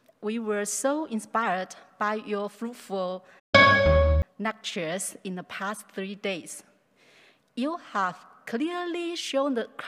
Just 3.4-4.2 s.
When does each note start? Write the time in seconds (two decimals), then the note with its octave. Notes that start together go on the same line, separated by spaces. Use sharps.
3.54 C#5
3.86 D#2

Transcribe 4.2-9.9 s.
lectures in the past three days. You have clearly shown the